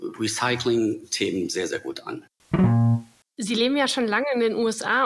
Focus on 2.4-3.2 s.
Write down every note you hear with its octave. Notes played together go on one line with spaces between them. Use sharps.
E3
F#3
A#2